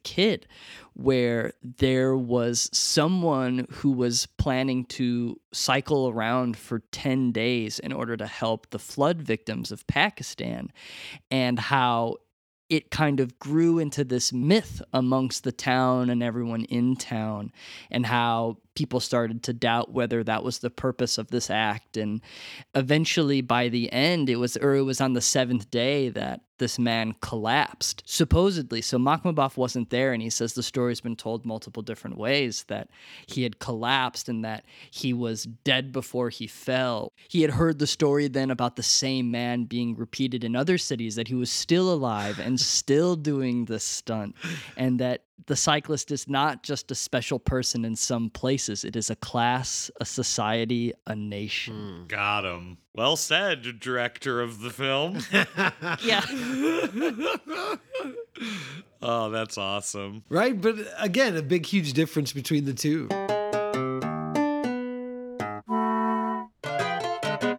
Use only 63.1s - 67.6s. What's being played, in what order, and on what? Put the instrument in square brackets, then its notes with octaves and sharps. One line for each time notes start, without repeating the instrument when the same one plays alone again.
[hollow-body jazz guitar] G3
G#3
G#3
C3
D#2
D4
B3
G#2
[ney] A3 [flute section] F#4 F#5 B5
[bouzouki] D3 D4 F5
F3 G#4 B4 G5
F4 A4
D3 G#3 A4
G#3 B3 C4